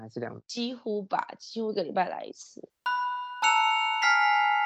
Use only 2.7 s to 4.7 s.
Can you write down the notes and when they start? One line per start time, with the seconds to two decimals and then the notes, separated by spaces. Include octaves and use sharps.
2.86 B5 F#6
3.42 A5 A#5 E6 F#6 C#7 F7
4.02 G#5 F6 B6 C7 F7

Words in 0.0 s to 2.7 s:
还是两？几乎吧，几乎一个礼拜来一次。